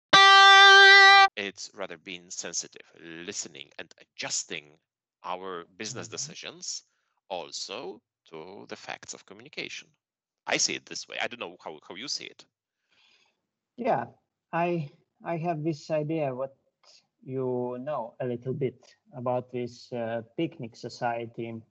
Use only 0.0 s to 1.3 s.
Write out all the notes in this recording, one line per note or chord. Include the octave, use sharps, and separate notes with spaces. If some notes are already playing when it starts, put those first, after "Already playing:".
G4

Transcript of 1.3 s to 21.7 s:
It's rather being sensitive, listening, and adjusting our business mm-hmm. decisions also to the facts of communication. I see it this way. I don't know how, how you see it. Yeah, I I have this idea what you know a little bit about this uh, picnic society.